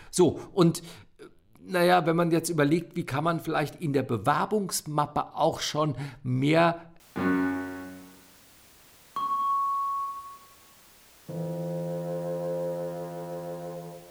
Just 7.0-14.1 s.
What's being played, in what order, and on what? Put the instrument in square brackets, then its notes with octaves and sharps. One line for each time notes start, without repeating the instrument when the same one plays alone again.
[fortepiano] F#2 F#3 C#4
[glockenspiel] C#6
[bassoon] F2 [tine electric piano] E3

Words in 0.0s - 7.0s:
So, und naja, wenn man jetzt überlegt, wie kann man vielleicht in der Bewerbungsmappe auch schon mehr